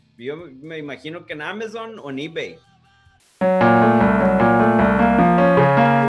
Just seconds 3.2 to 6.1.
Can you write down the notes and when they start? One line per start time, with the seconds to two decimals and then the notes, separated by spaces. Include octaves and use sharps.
3.41 F#3
3.61 A#2
3.82 A3
4.01 C2
4.20 F#3
4.40 A#2
4.59 A3
4.79 C2
4.99 A#3
5.18 F3
5.38 C#4
5.57 C#3
5.77 A#3